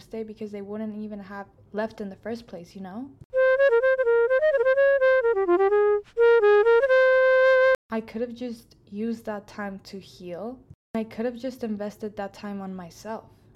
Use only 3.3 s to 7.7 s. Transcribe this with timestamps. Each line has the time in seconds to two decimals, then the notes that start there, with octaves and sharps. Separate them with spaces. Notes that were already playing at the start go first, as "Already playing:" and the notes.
3.34 C5
3.58 C#5
3.70 A#4
3.82 C5
3.98 C5
4.05 A#4
4.29 C5
4.41 D#5
4.52 C#5
4.58 A#4
4.64 C5
4.76 C#5
5.00 C5
5.22 A#4
5.35 G4
5.47 F4
5.58 G4
5.70 G#4
6.18 A#4
6.41 G#4
6.65 A#4
6.81 C#5
6.88 C5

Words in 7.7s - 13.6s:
I could have just used that time to heal. I could have just invested that time on myself.